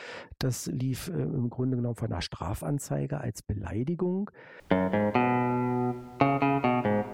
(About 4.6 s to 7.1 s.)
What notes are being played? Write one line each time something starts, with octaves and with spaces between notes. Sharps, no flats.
F#2
G#2
B2
C#3
C#3
B2
G#2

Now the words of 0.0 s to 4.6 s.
Das lief äh, im Grunde genommen von einer Strafanzeige als Beleidigung.